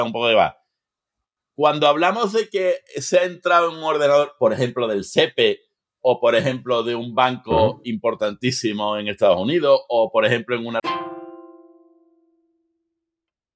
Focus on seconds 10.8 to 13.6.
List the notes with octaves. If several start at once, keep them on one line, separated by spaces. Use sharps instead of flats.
E4 F4 C5 G5 G#5 C6